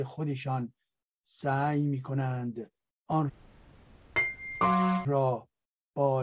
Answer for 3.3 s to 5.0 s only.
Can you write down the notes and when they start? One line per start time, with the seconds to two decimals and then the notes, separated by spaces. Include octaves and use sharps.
4.16 C7
4.61 F#3 F5 C6 D6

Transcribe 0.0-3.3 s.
خودشان سعی می کنند آن